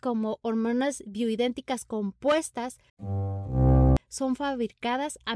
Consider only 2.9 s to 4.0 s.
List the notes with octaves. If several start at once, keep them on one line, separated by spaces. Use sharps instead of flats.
G2
C2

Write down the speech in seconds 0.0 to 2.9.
como hormonas bioidénticas compuestas